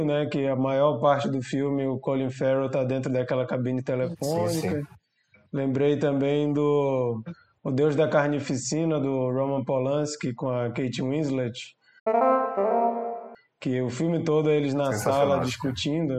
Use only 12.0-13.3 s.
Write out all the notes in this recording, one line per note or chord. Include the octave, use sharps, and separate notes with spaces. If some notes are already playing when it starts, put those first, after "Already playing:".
A3
A#3
C4
G3
A3
A#3